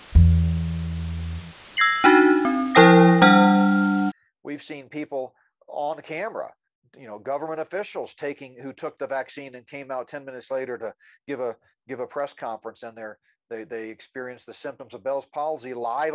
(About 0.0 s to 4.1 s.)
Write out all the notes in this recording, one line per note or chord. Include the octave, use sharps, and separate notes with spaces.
E2
E6 G#6 A#6 C7 F#7
D4 D#4 F#4 A6
C4
F3 E4 C5 G5 D#6 A#6
G3 D4 F#5 F6